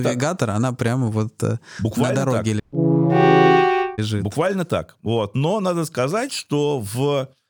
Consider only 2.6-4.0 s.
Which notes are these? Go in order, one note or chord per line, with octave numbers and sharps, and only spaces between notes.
C#3 E3
F#4 G4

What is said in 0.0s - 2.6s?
так. навигатора, она прямо вот э, Буквально на дороге так.